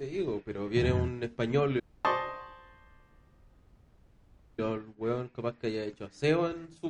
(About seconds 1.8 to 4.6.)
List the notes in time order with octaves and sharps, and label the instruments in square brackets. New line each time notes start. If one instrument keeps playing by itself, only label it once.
[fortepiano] C5 D5 D#5 A5 C6 C#6